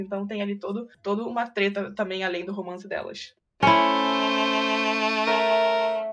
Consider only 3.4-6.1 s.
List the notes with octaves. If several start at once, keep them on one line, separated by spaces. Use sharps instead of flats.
A3 C#4 E4 C5
A#4 C#5 E5 F#5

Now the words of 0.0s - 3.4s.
Então tem ali todo, toda uma treta também além do romance delas.